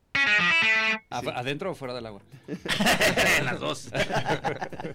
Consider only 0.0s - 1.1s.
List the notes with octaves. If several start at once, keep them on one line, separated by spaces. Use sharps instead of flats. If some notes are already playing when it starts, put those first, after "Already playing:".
C#4
G#3
F3
E4
A3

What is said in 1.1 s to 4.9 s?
¿Adentro o fuera del agua? en las dos.